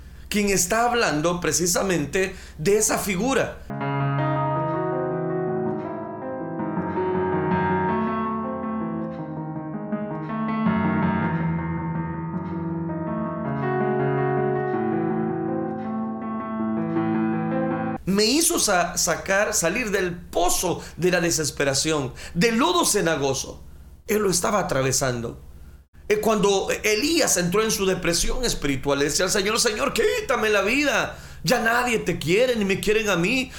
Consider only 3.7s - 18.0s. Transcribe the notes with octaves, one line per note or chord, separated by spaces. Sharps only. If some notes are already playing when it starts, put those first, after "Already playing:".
Already playing: C#3 G#3
C#3
C#3
D#4
D#4
E3
F#4
C4
E3
F#4
A2
G#2
E4
E4
C4
E3
G#2
F#2
F#3
F#2
D#3
F#2
F#3
A3
A3
A3
C4
A3
E3
C4
D#3
D#3
D#3
G#3
G#3
D#3
A3
A3
F#2
D#3
F#2
E2
E2
E2
E2
E2
E2
F#2
E3
E3
D#4
A3
A3
C#3
F#4
G#3
C#3
F#4
G#3
F#4
A2
E3
A2
A2
C4
A2
A3
A3
A3
A3
A2
E3
A2
A2
E3
C4
A2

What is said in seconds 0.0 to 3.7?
quien está hablando precisamente de esa figura.